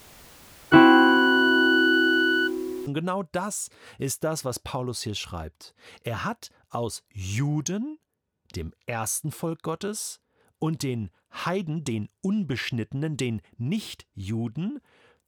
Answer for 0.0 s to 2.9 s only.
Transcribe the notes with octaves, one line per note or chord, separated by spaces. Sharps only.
C4 E4 F#4 F#6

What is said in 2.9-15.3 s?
Und genau das ist das, was Paulus hier schreibt. Er hat aus Juden, dem ersten Volk Gottes, und den Heiden, den Unbeschnittenen, den Nichtjuden,